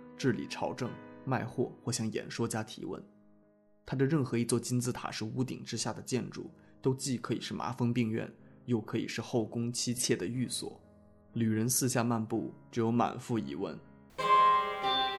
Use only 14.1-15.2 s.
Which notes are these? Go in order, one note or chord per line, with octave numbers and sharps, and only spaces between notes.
G3 G#3 C5
C4 G4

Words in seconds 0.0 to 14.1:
治理朝政、卖货或向演说家提问，他的任何一座金字塔式屋顶之下的建筑，都既可以是麻风病院，又可以是后宫妻妾的寓所。旅人四下漫步，只有满腹疑问，